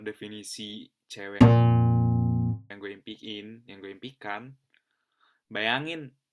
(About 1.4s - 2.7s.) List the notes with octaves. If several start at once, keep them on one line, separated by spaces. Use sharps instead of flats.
F2 A#2